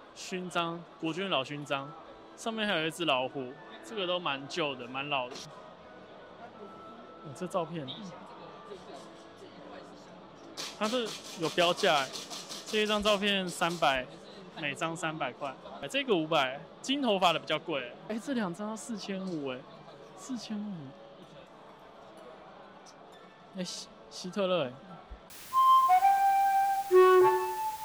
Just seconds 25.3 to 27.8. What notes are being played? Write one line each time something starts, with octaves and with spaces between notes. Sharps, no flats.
C6
F#5
G5
F#4
A5